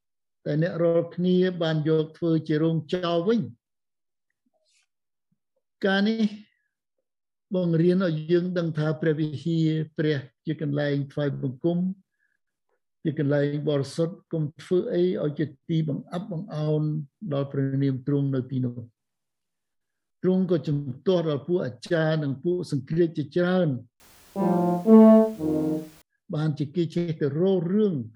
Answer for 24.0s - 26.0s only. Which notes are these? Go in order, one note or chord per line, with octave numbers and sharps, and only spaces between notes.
A2 F3 G3
A3
F2 D#3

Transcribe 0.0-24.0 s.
តែអ្នករាល់គ្នាបានយកធ្វើជារោងចោលវិញការនេះបង្រៀនឲ្យយើងដឹងថាព្រះវិហារព្រះជាកន្លែងថ្វាយបង្គំជាកន្លែងបរិសុទ្ធកុំធ្វើអីឲ្យជាទីបង្អាប់បង្អោនដល់ព្រះនាមទ្រង់នៅទីនោះទ្រង់ក៏ជំទាស់ដល់ពួកអាចារ្យនិងពួកសង្គ្រាចជាច្រើន